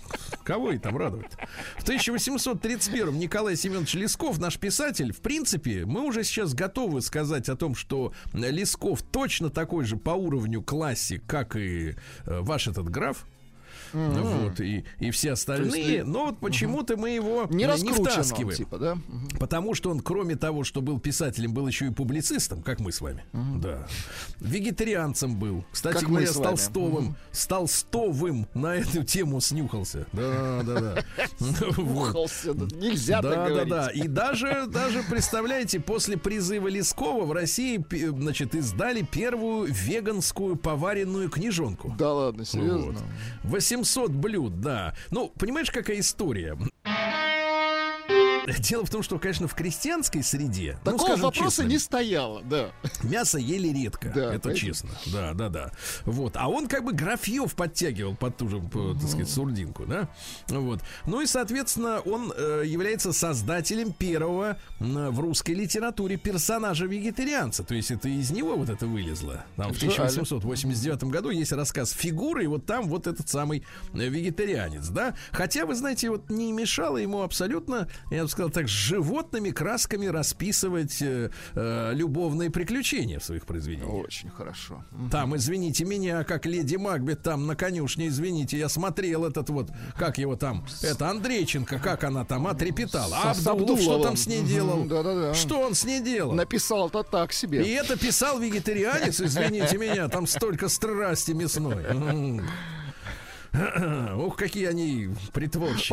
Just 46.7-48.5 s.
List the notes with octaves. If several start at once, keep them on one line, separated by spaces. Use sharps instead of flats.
G#3 A3
D#4
C4 G4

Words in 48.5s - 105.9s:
Дело в том, что, конечно, в крестьянской среде, ну, Такого скажем вопроса честно, не стояло, да. мясо ели редко. Да, это поэтому- честно. Да, да, да. Вот. А он как бы графьев подтягивал под ту же, п- так сказать, сурдинку, да? Вот. Ну и, соответственно, он э, является создателем первого м, в русской литературе персонажа вегетарианца. То есть это из него вот это вылезло. Там в Жаль. 1889 году есть рассказ «Фигуры», и вот там вот этот самый э, вегетарианец, да? Хотя, вы знаете, вот не мешало ему абсолютно, я бы сказал так, с животными красками расписывать э, э, любовные приключения в своих произведениях. Очень хорошо. Там, извините меня, как леди Макбет там на конюшне, извините, я смотрел этот вот, как его там, это Андрейченко, как она там отрепетала. А Абдулов что там с ней делал? да-да-да. Что он с ней делал? Написал-то так И себе. это писал вегетарианец, извините меня, там столько страсти мясной. Ух, какие они притворщики.